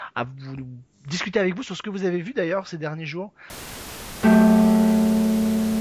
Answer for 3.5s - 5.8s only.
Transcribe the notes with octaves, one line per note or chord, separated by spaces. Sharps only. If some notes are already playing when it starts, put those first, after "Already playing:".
F#2 A3 G4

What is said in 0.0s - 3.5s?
à vous discuter avec vous sur ce que vous avez vu d'ailleurs ces derniers jours